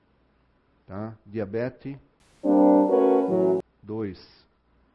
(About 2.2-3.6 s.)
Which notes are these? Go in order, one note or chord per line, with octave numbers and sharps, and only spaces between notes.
G3 A#3 C4 D4
A3 C#4 F#4 A#4 B4 C#5
F#2 A2 E3 F#3